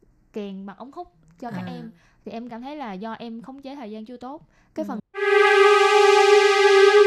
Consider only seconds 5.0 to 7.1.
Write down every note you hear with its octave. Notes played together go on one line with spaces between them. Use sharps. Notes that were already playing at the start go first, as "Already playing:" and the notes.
G4 G#4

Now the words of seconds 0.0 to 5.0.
kèn bằng ống hút cho à. các em thì em cảm thấy là do em khống chế thời gian chưa tốt cái phần